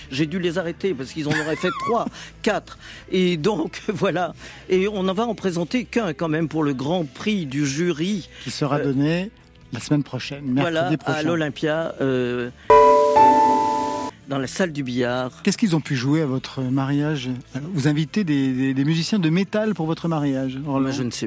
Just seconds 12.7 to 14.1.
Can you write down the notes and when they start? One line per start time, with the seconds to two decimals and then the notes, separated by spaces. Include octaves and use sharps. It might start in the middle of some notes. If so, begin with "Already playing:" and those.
Already playing: A4 D5 B5
13.16 A5